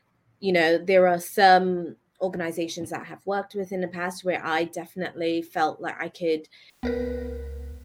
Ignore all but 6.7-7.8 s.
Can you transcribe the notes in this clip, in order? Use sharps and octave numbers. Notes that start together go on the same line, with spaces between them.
C#2 B3 A#4 B4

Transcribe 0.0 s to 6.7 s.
you know, there are some organizations that I have worked with in the past where I definitely felt like I could